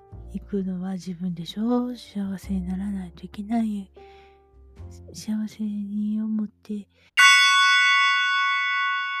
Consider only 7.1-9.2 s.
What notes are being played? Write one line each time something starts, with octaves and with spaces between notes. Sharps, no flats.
C#6 F#6 B6 C#7 F7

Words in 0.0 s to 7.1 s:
いくのは自分でしょ？幸せにならないといけない。幸せに思って、